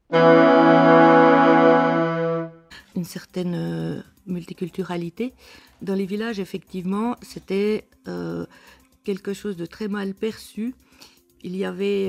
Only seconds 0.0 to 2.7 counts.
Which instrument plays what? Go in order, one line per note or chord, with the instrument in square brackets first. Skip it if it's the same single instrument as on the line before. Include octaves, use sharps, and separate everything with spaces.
[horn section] E3 [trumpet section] B3 C#4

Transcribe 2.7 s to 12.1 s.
une certaine multiculturalité. Dans les villages, effectivement, c'était quelque chose de très mal perçu il y avait